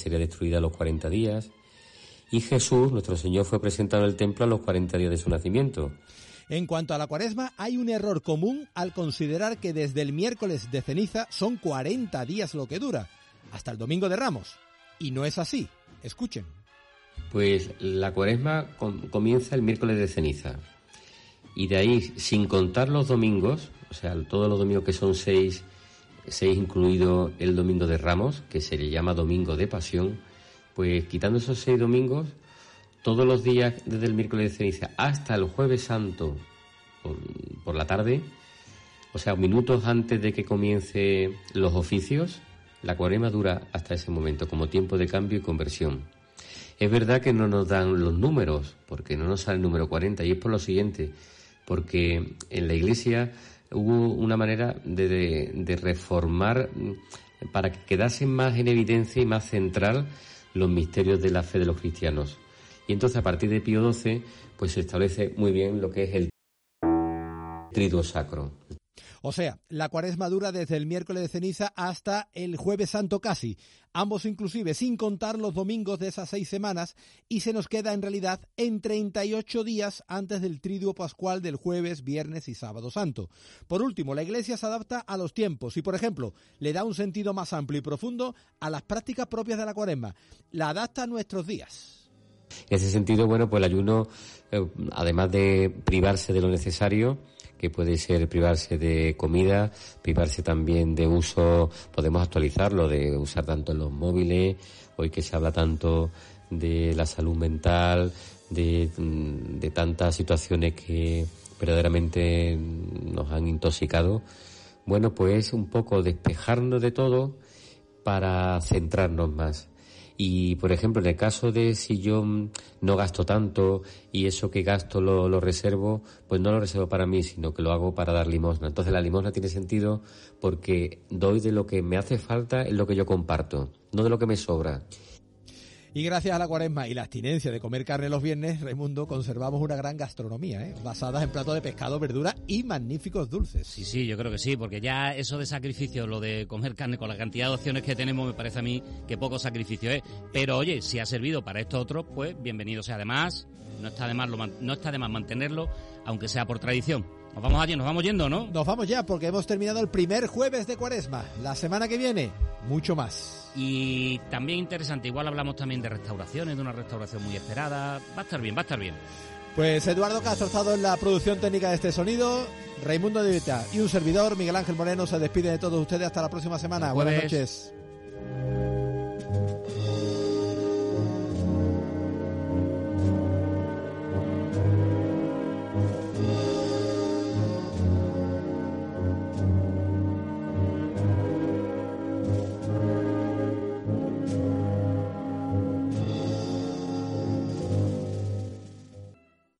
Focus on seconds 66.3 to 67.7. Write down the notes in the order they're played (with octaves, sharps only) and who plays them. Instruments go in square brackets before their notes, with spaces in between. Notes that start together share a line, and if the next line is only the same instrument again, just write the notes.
[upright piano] E2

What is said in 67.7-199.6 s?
triduo sacro. O sea, la cuaresma dura desde el miércoles de ceniza hasta el jueves santo casi, ambos inclusive sin contar los domingos de esas seis semanas y se nos queda en realidad en 38 días antes del triduo pascual del jueves, viernes y sábado santo. Por último, la iglesia se adapta a los tiempos y, por ejemplo, le da un sentido más amplio y profundo a las prácticas propias de la cuaresma. La adapta a nuestros días. En ese sentido, bueno, pues el ayuno, eh, además de privarse de lo necesario, que puede ser privarse de comida, privarse también de uso, podemos actualizarlo, de usar tanto los móviles, hoy que se habla tanto de la salud mental, de, mm, de tantas situaciones que verdaderamente nos han intoxicado, bueno, pues un poco despejarnos de todo para centrarnos más. Y, por ejemplo, en el caso de si yo mm, no gasto tanto y eso que gasto lo, lo, reservo, pues no lo reservo para mí, sino que lo hago para dar limosna. Entonces la limosna tiene sentido porque doy de lo que me hace falta en lo que yo comparto, no de lo que me sobra. Y gracias a la cuaresma y la abstinencia de comer carne los viernes, Raimundo, conservamos una gran gastronomía, ¿eh? basada en platos de pescado, verdura y magníficos dulces. Sí, sí, yo creo que sí, porque ya eso de sacrificio, lo de comer carne con la cantidad de opciones que tenemos, me parece a mí que poco sacrificio es. Pero oye, si ha servido para esto otro, pues bienvenido sea. Además, no está de no está de más mantenerlo, aunque sea por tradición. Nos vamos allí, nos vamos yendo, ¿no? Nos vamos ya porque hemos terminado el primer jueves de cuaresma. La semana que viene, mucho más. Y también interesante, igual hablamos también de restauraciones, de una restauración muy esperada. Va a estar bien, va a estar bien. Pues Eduardo ha estado en la producción técnica de este sonido, Raimundo de Vita y un servidor, Miguel Ángel Moreno, se despide de todos ustedes hasta la próxima semana. Buenas noches.